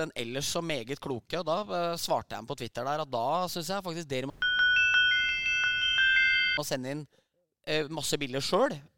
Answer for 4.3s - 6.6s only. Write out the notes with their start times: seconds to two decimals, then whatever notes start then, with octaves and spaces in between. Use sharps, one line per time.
4.42 F#6
4.59 F#6
4.76 E7
4.94 F#6
5.11 C7
5.29 E7
5.46 E7
5.64 F#6
5.82 G7
5.98 G6
6.16 C7
6.33 G7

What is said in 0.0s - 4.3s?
Den ellers så meget kloke. Og da eh, svarte jeg ham på Twitter der at da syns jeg faktisk dere